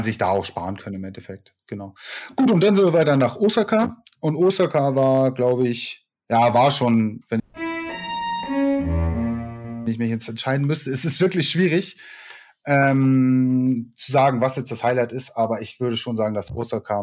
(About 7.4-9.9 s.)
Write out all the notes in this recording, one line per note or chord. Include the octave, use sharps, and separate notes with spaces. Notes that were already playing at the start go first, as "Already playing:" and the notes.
E4
A#5
C#4
E2
A#2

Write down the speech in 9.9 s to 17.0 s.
ich mich jetzt entscheiden müsste, ist es wirklich schwierig ähm, zu sagen, was jetzt das Highlight ist, aber ich würde schon sagen, dass Osaka